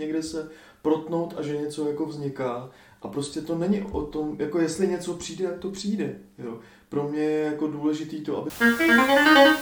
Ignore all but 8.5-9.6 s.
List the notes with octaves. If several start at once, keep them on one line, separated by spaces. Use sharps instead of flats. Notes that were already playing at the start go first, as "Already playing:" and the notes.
A#3
E4
A#3
C4
C#4
D4
D#4
C#4
D#4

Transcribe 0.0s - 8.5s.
někde se protnout a že něco jako vzniká. A prostě to není o tom, jako jestli něco přijde, jak to přijde. Jo. Pro mě je jako důležitý to, aby